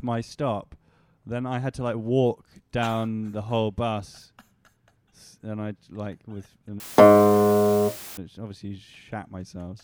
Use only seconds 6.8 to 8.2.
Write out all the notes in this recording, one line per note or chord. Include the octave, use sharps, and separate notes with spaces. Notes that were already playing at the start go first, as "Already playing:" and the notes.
G#2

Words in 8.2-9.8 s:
it obviously shat myself.